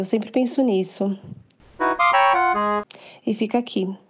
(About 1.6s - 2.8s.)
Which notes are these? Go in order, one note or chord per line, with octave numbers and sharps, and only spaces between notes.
D#4 E4 F#4 B4
F5 C6 D6 D#6
C#5 G5 A#5 B5 C#6 E6
F4 F#5
G#3 G#4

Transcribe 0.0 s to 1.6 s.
Eu sempre penso nisso.